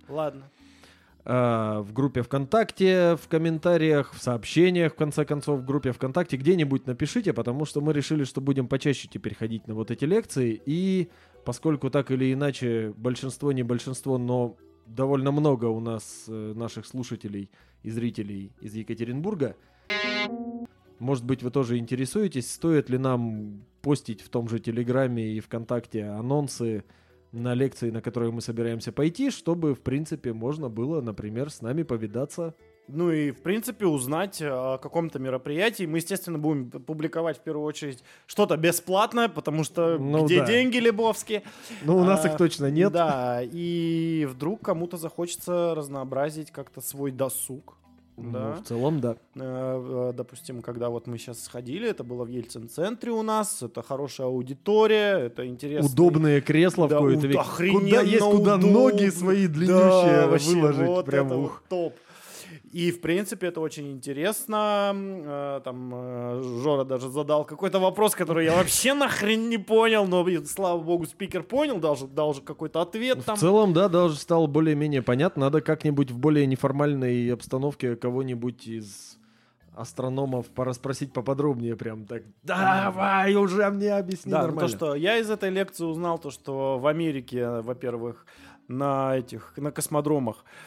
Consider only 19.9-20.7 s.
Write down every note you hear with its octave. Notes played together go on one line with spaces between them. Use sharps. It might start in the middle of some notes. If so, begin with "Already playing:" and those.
Already playing: G#3 G4
B3
A#3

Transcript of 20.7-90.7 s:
может быть, вы тоже интересуетесь, стоит ли нам постить в том же Телеграме и ВКонтакте анонсы на лекции, на которые мы собираемся пойти, чтобы, в принципе, можно было, например, с нами повидаться. Ну и, в принципе, узнать о каком-то мероприятии. Мы, естественно, будем публиковать в первую очередь что-то бесплатное, потому что Ну где да. деньги, Лебовски? Ну, у нас А, их точно нет. Да, и вдруг кому-то захочется разнообразить как-то свой досуг. Ну, Да. в целом, да. Э, э, Допустим, когда вот мы сейчас сходили, это было в Ельцин-центре у нас, это хорошая аудитория, это интересно. Удобные кресла Да, в кои-то веки. охрененно Куда есть куда удобно. ноги свои длиннющие Да, вообще, выложить. вот прям это ух. вот топ. И, в принципе, это очень интересно. Э, Там э, Жора даже задал какой-то вопрос, который я вообще нахрен не понял, но, слава богу, спикер понял, дал же, дал же какой-то ответ там. В целом, да, даже стало более-менее понятно. Надо как-нибудь в более неформальной обстановке кого-нибудь из астрономов порасспросить поподробнее, прям так, давай уже мне объясни Да, ну нормально. то, что я из этой лекции узнал, то, что в Америке, во-первых, на этих, на космодромах,